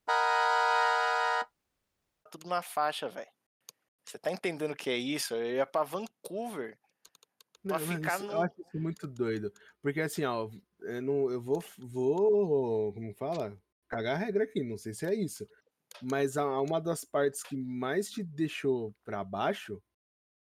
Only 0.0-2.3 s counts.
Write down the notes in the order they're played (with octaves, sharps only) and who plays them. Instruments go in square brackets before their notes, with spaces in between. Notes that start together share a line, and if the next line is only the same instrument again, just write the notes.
[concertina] A#4 D#5 F#5 G#5 A#5 B5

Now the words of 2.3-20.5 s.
tudo na faixa, velho. Você tá entendendo o que é isso? Eu ia pra Vancouver. Não, ficar isso, no... Eu acho isso muito doido. Porque assim, ó, eu, não, eu vou, vou. Como fala? cagar a regra aqui, não sei se é isso. Mas a, uma das partes que mais te deixou para baixo,